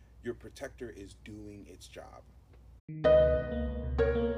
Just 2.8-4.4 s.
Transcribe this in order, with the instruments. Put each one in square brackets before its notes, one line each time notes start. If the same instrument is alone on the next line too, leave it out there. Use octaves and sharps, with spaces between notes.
[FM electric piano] D#3
[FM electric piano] C#2 [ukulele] B4 D#5
[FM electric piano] B2
C#2
A#3
C#2
B2
[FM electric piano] B2 [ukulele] A#4 C#5
[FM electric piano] A#3